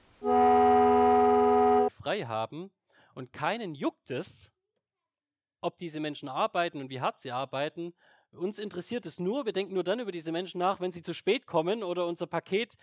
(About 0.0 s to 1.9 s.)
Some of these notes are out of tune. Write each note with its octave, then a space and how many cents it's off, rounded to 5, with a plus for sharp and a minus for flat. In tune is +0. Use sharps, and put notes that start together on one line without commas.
B3 +0 G#4 +10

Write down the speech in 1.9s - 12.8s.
frei haben. Und keinen juckt es, ob diese Menschen arbeiten und wie hart sie arbeiten. Uns interessiert es nur, wir denken nur dann über diese Menschen nach, wenn sie zu spät kommen oder unser Paket